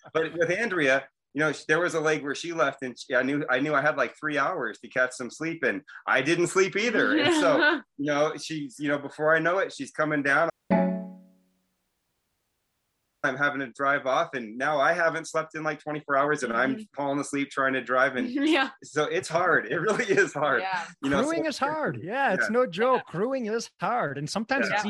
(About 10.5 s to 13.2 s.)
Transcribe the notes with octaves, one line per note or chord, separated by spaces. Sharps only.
F#3 A3 C#4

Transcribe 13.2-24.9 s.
I'm having to drive off, and now I haven't slept in like 24 hours, and I'm Mhm. falling asleep trying to drive, and yeah. so it's hard. It really is hard. Yeah. You know, crewing so- is hard. Yeah, it's Yeah. no joke. Crewing is hard, and sometimes it's Yeah.